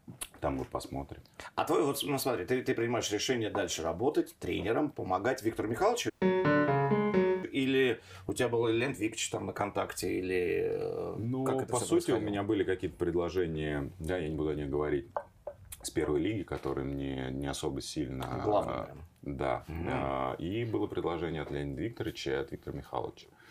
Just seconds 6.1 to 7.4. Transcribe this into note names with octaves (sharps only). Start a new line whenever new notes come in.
F#3
D3
C#3
G#3
F#3